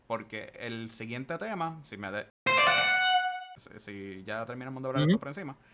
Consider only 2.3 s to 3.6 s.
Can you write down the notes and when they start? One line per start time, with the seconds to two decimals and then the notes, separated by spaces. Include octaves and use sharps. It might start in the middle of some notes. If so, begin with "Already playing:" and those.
2.47 C5
2.57 D5
2.68 F#5
2.78 F#5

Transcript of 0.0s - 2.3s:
Porque el siguiente tema, si, me